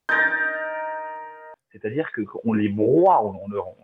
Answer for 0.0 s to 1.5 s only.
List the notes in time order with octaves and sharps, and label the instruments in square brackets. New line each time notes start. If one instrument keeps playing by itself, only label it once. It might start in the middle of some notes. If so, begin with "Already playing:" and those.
[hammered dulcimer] D#4 A#4 [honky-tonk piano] G6 A6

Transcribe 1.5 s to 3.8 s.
C'est-à-dire qu'on les broie, on,